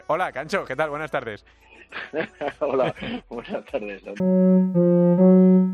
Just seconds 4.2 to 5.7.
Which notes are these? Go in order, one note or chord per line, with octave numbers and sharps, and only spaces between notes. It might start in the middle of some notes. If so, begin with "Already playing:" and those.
Already playing: F#3
F3
F#3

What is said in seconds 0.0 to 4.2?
Hola, Cancho, ¿qué tal? Buenas tardes. Hola, buenas tardes, Santi.